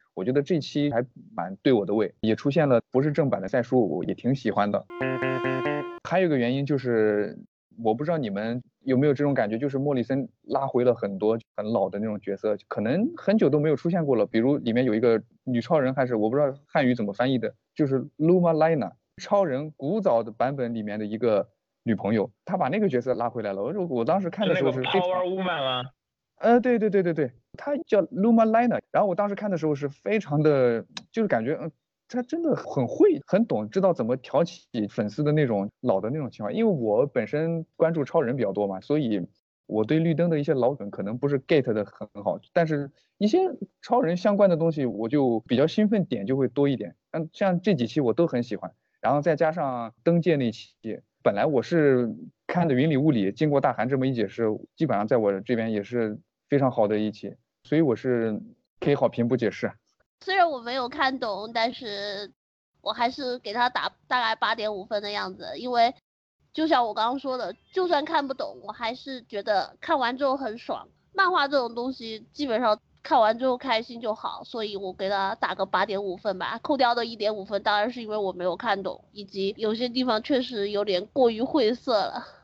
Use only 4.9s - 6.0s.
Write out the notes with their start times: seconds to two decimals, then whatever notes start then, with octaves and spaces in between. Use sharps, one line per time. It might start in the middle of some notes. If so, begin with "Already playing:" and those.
Already playing: F4
5.01 C3
5.22 C3
5.44 C3
5.65 D3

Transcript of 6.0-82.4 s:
还有一个原因就是。我不知道你们有没有这种感觉，就是莫里森拉回了很多很老的那种角色，可能很久都没有出现过了。比如里面有一个女超人，还是我不知道汉语怎么翻译的，就是 Luma Lina，超人古早的版本里面的一个 女朋友，他把那个角色拉回来了。我我当时看的时候是非常 Power Woman 吗？呃，对对对对对，他叫 Luma Lina，然后我当时看的时候是非常的，就是感觉嗯。他真的很会，很懂，知道怎么挑起粉丝的那种老的那种情怀。因为我本身关注超人比较多嘛，所以 我对绿灯的一些老梗可能不是 get 的很好，但是一些 超人相关的东西我就比较兴奋点就会多一点。嗯像这几期我都很喜欢，然后再加上灯界那期，本来我是看的云里雾里，经过大韩这么一解释，基本上在我这边也是非常好的一期，所以我是给好评不解释。虽然我没有看懂，但是我还是给他打大概八点五分的样子，因为就像我刚刚说的，就算看不懂，我还是觉得看完之后很爽。漫画这种东西，基本上看完之后开心就好，所以我给他打个八点五分吧。扣掉的一点五分，当然是因为我没有看懂，以及有些地方确实有点过于晦涩了，